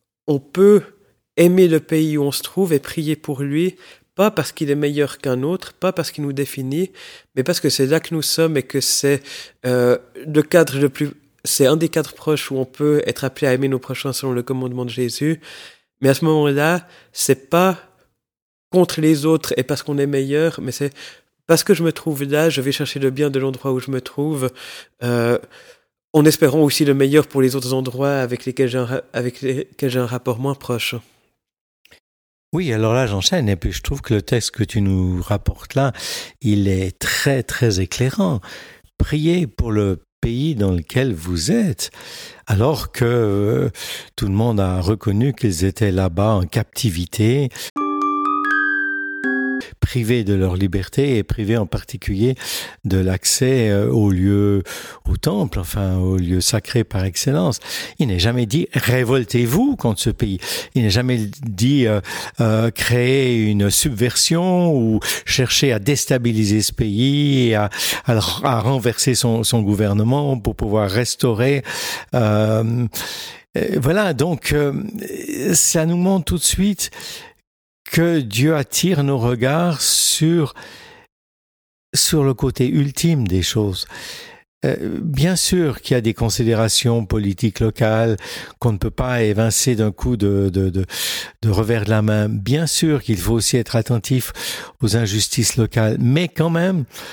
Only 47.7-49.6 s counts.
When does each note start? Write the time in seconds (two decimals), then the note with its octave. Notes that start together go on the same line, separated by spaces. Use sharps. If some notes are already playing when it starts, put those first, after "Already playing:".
47.76 D4 G4 D6
48.02 D6
48.25 D#6
48.45 G#6
48.51 G6
49.24 C4 G4 G#6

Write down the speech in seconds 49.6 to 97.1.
privés de leur liberté et privés en particulier de l'accès euh, au lieu, au temple, enfin au lieu sacré par excellence. Il n'est jamais dit révoltez-vous contre ce pays. Il n'est jamais dit euh, euh créer une subversion ou chercher à déstabiliser ce pays et à, renverser son, son gouvernement pour pouvoir restaurer euh, voilà, donc euh, ça nous montre tout de suite que Dieu attire nos regards sur sur le côté ultime des choses. euh, bien sûr qu'il y a des considérations politiques locales qu'on ne peut pas évincer d'un coup de, de, de, de, revers de la main. Bien sûr qu'il faut aussi être attentif aux injustices locales. Mais quand même,